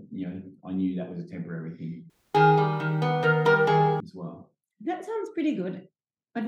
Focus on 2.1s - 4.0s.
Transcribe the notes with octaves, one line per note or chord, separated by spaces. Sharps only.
D#3 G#4
G3
D#3
B3
D#3 A#4
G3 A#4
D#3 G#4